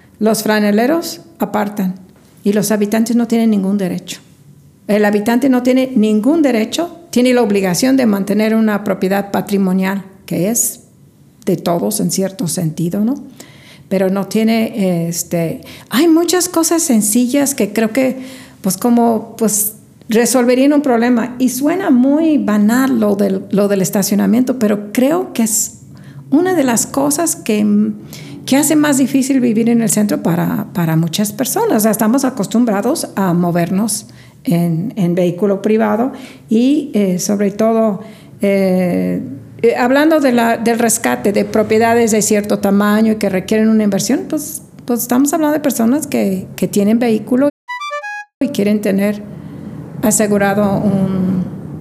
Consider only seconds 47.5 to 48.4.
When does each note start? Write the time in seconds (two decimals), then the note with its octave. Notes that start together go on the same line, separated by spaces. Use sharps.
47.69 B5
47.80 D6
47.91 D5
48.03 G#5